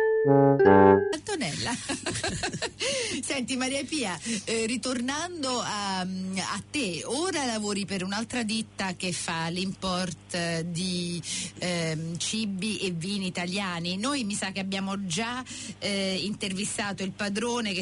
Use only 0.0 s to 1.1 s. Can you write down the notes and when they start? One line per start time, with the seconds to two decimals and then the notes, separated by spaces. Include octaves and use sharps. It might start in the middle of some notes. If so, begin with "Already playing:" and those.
Already playing: A4
0.27 C#3
0.59 G4
0.65 G2 G#4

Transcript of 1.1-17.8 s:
Antonella. Senti Maria Pia, eh, ritornando a, a te, ora lavori per un'altra ditta che fa l'import eh, di ehm, cibi e vini italiani. Noi mi sa che abbiamo già eh, intervistato il padrone che